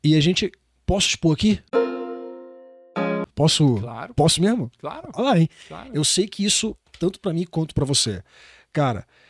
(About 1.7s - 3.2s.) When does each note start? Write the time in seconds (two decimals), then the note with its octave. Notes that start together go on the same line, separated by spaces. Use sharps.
1.73 C4 F4 A#4
2.96 F3 G#3 C#4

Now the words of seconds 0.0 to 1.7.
E a gente, posso expor aqui?